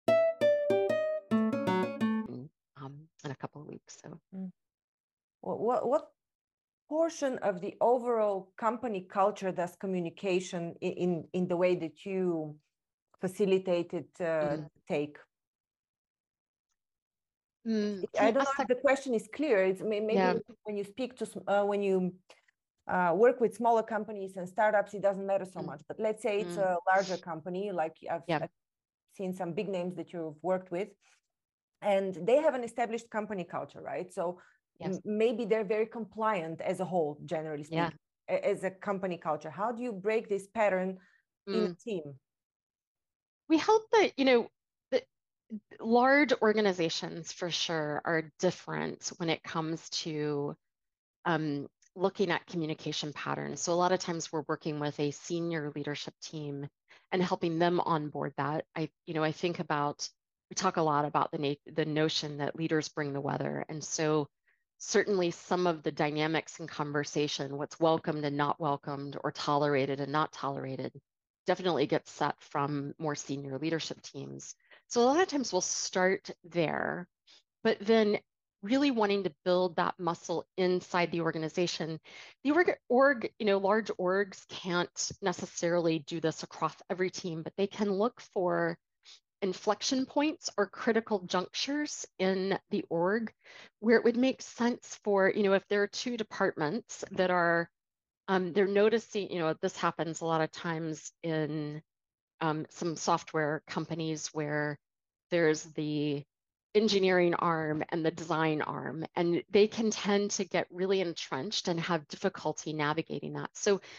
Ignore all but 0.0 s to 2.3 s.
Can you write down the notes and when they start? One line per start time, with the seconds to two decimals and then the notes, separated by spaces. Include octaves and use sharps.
0.08 E5
0.41 D5
0.70 G4
0.89 D#5
1.31 A3
1.53 C#4
1.67 F#3
1.83 C#4
2.01 A3